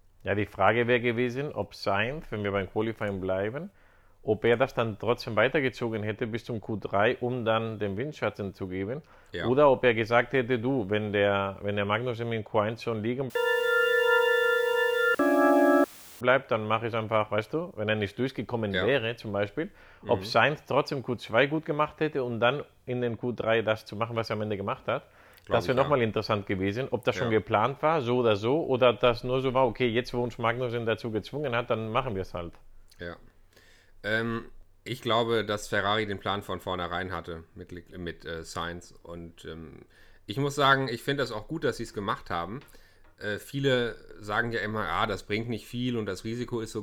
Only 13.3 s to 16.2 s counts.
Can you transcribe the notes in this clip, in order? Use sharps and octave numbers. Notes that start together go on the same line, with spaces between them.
A#4 B4 F6 A6
C#4 D4 F4 D5 E5 G#5